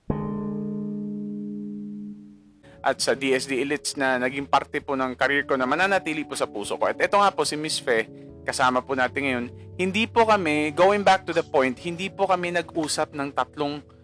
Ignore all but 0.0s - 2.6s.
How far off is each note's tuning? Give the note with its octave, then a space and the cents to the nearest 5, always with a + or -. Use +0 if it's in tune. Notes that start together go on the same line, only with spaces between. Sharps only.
D3 +15 G#3 -5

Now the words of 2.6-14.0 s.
at sa DSD Elites na naging parte po ng career ko na mananatili po sa puso ko. At ito nga po si Miss Fe, kasama po natin ngayon. Hindi po kami, going back to the point, hindi po kami nag-usap ng tatlong